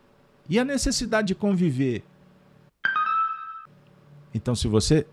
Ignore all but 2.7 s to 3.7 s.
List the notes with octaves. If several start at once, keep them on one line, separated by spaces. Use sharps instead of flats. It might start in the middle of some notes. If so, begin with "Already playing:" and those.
G6
D#6
E6